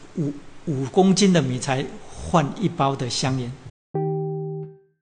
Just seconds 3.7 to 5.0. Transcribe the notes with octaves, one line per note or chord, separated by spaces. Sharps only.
D#3 G4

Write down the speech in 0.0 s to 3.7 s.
五五公斤的米才换一包的香烟